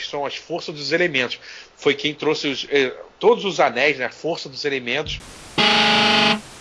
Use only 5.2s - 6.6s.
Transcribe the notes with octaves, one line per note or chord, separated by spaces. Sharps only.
A3 G#4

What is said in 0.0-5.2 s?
que são as forças dos elementos. Foi quem trouxe os, eh, todos os anéis, né? A força dos elementos,